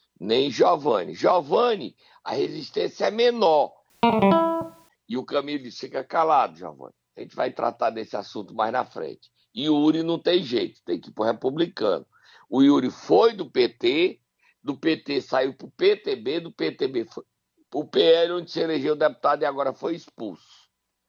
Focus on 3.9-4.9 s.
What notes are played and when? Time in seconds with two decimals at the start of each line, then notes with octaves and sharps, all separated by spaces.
4.03 A#3
4.13 A3
4.22 G3
4.31 E4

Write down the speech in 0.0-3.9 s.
nem Giovanni. Giovanni, a resistência é menor.